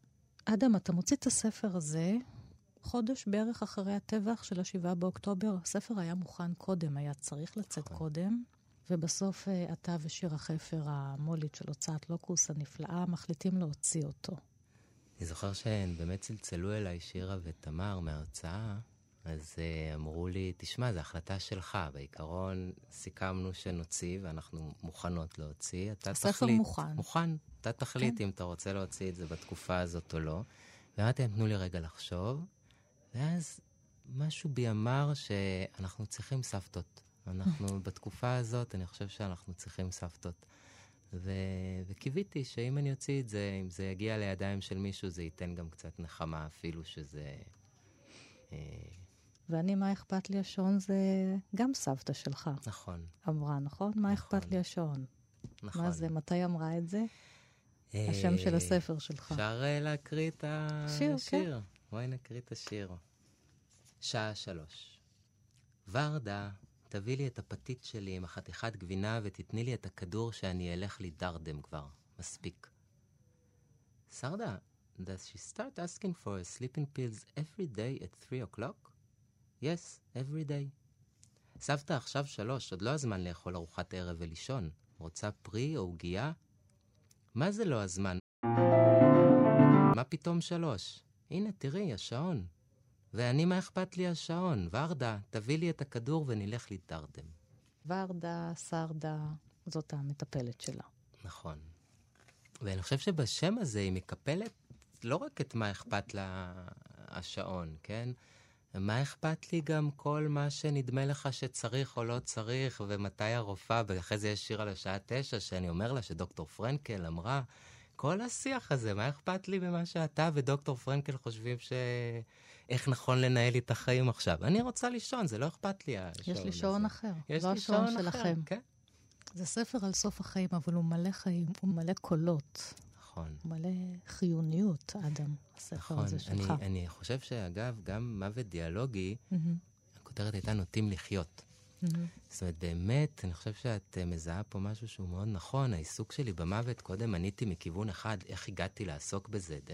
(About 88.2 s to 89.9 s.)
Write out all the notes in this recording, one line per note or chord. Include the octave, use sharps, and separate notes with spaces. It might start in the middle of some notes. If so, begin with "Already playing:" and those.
A#2
F3
E4
C4
D3
F3
D3
A3
D3
G3